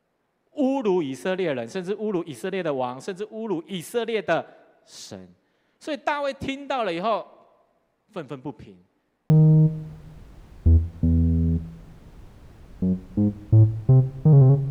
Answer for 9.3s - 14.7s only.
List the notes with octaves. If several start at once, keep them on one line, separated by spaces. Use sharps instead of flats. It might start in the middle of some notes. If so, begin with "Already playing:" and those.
Already playing: D#3
E2
E2
F#2
G#2
A2
C3
D#3
C#3
C3
C#3